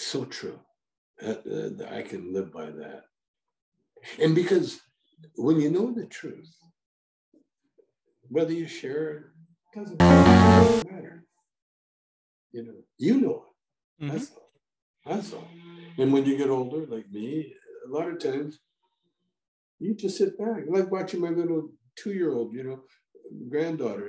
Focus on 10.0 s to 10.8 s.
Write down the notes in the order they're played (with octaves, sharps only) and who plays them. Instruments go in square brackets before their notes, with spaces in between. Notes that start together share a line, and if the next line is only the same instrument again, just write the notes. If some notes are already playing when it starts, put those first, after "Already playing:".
Already playing: [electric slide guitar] F2 [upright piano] F3
[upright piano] C#4
[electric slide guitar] F#2 [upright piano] A#2
[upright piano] A3
A#3